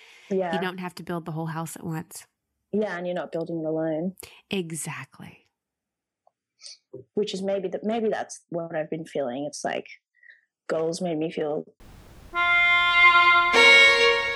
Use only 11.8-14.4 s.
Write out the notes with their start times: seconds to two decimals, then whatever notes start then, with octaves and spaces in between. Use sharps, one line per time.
12.36 F4
13.53 A#4 C#5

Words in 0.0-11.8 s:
yeah You don't have to build the whole house at once. yeah and you're not building it alone Exactly. which is maybe that maybe that's what i've been feeling it's like goals made me feel